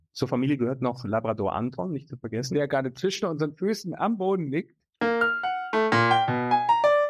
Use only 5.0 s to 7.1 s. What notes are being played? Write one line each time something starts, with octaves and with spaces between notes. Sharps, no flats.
A#3
F6
F#5
A3
A#2
G5
B2
G#5
A#5
D5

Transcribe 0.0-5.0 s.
Zur Familie gehört noch Labrador Anton, nicht zu vergessen. Der gerade zwischen unseren Füßen am Boden liegt.